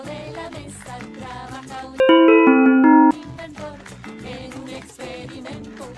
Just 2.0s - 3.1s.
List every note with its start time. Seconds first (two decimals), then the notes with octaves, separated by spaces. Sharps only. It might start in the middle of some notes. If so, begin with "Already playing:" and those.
Already playing: C5
2.09 E4
2.28 A4
2.47 C4
2.66 C4
2.84 D#4